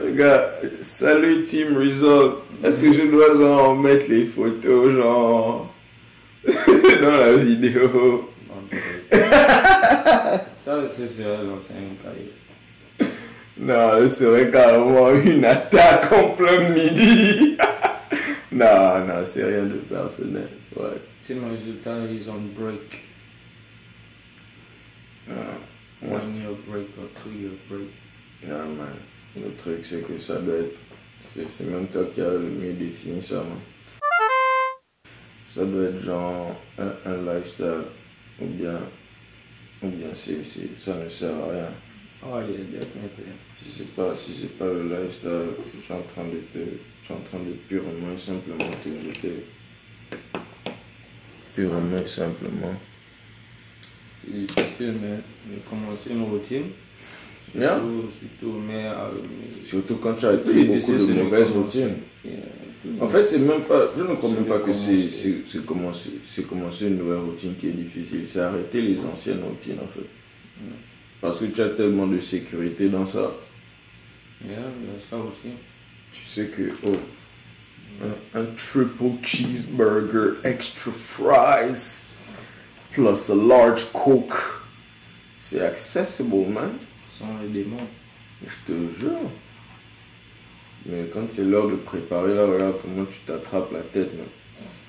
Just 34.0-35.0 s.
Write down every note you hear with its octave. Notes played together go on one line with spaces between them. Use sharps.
D5
F5
A4
C5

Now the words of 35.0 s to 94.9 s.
Ça doit être genre un, un lifestyle. Ou bien. Ou bien c'est, c'est- ça ne sert à rien. Oh, yeah, definitely. Si c'est pas, si c'est pas le lifestyle, je suis en train de te, je suis en train de purement simplement te jeter. Purement et simplement. C'est difficile, mais de commencer une routine. Surtout, Yeah. surtout mais, euh, mais Surtout quand tu as été beaucoup de mauvaises routines. Yeah. En fait, c'est même pas, je ne crois C'est même de pas que c'est, commencer. c'est, commencer, c'est commencer une nouvelle routine qui est difficile. C'est arrêter les anciennes routines, en fait. Parce que tu as tellement de sécurité dans ça. Yeah, il y a ça aussi. Tu sais que, oh, un, un triple cheeseburger, extra fries, plus a large coke, c'est accessible, man. Sans les démons. Je te jure. Mais quand c'est l'heure de préparer, là, regarde comment tu t'attrapes la tête, man.